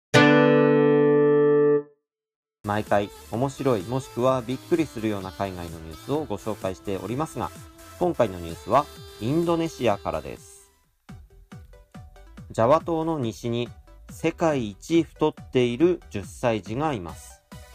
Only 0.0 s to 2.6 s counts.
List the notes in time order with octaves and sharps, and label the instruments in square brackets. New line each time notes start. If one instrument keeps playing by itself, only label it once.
[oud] D3 B3 D4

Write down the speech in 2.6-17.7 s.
毎回面白いもしくはびっくりするような海外のニュースをご紹介しておりますが、今回のニュースはインドネシアからです。ジャワ島の西に 世界一太っている10歳児がいます。